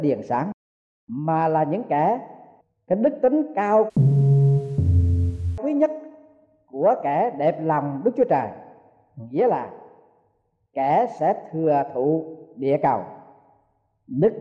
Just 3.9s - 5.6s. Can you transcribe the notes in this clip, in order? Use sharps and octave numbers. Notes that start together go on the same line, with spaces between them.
C3
C#3
F2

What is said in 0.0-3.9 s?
điền sản, mà là những kẻ cái đức tính cao